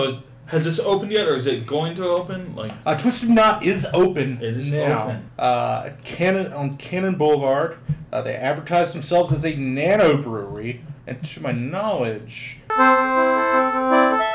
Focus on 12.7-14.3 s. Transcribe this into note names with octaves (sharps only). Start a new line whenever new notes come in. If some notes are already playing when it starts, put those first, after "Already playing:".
Already playing: A4
C4 C5
C4
E4
A4
C4
C4
E4 D5
A4
E5